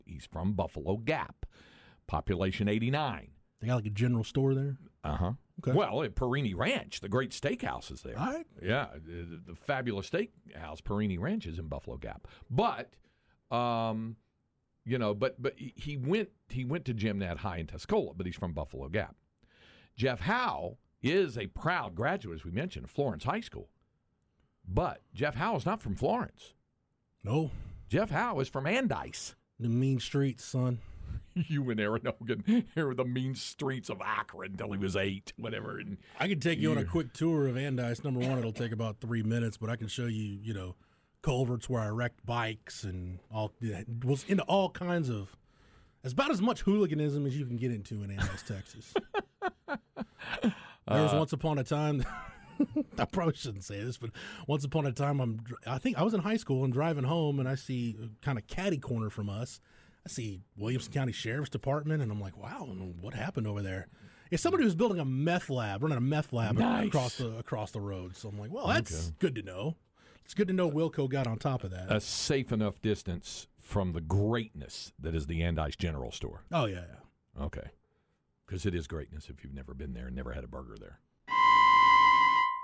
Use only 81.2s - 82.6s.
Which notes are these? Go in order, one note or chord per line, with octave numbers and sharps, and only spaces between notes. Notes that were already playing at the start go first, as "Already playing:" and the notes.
B5 C6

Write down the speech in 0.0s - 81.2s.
He's from Buffalo Gap. Population 89. They got like a general store there. Uh huh. Okay. Well, at Perini Ranch, the great steakhouse is there. All right. Yeah, the, the fabulous steakhouse, Perini Ranch, is in Buffalo Gap. But, um, you know, but but he went he went to Jim Ned High in Tuscola, but he's from Buffalo Gap. Jeff Howe is a proud graduate, as we mentioned, of Florence High School. But Jeff Howe is not from Florence. No, Jeff Howe is from Andice. the mean streets, son. you and Aaron Hogan here the mean streets of Akron until he was eight, whatever. And I can take you on a quick tour of Andice. Number one, it'll take about three minutes, but I can show you, you know, culverts where I wrecked bikes and all was into all kinds of. It's about as much hooliganism as you can get into in Andice, Texas. there was uh, once upon a time. I probably shouldn't say this, but once upon a time, I'm I think I was in high school and driving home, and I see uh, kind of caddy corner from us. I see Williamson County Sheriff's Department, and I'm like, wow, what happened over there? It's somebody who's building a meth lab, running a meth lab Nice. across the across the road. So I'm like, well, that's good to know. It's good to know Wilco got on top of that. a safe enough distance from the greatness that is the Andice General Store. oh yeah, yeah. Okay. Because it is greatness if you've never been there and never had a burger there.